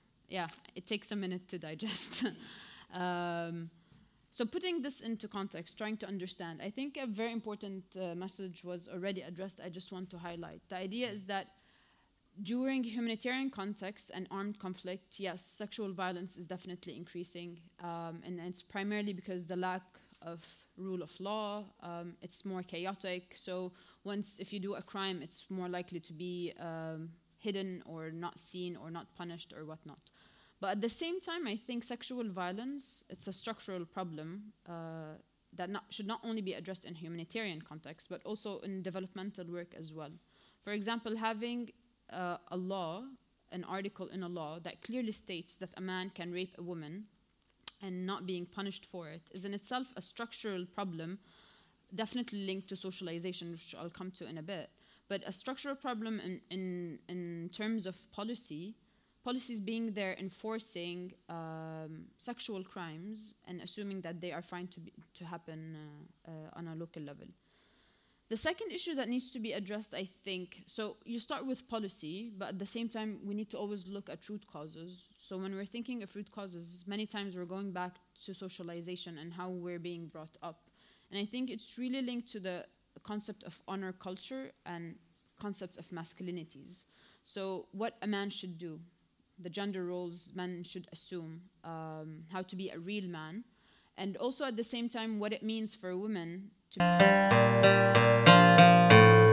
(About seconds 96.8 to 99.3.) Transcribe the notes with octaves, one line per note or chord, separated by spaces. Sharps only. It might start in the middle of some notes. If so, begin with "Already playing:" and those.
Already playing: F3
G3
A#2
G3
A#2
F3 F4
F3
A2